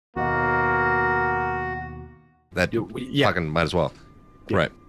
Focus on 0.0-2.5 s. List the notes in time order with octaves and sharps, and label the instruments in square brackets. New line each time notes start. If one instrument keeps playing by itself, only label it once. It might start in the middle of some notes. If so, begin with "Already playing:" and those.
[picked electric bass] D#2 B2 [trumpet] A#3 [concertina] F#4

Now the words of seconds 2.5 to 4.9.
That You- yeah. fucking might as well. Right.